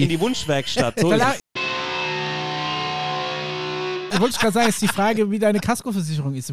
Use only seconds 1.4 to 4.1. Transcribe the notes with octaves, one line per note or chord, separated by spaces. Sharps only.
F#4 C5